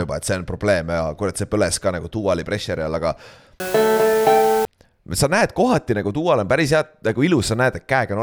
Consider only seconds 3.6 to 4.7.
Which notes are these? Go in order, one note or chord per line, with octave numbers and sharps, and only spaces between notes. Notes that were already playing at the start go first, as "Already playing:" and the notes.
Already playing: F#3
A3
A3
A3 G5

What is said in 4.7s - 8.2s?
sa näed kohati nagu Dual on päris head, nagu ilus, sa näed, et käeg on